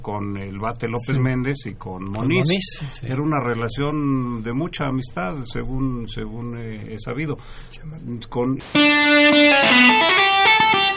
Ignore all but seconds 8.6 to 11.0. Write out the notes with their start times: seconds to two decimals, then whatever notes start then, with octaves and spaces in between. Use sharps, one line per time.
8.76 D4
9.33 D4
9.52 C#4
9.63 A3
9.70 B3
9.89 A4
10.01 E4
10.09 F#4
10.17 G4
10.45 A4
10.60 A4
10.74 G4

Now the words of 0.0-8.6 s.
con el Bate López Méndez y con Moniz. Era una relación de mucha amistad, según según he sabido. Con,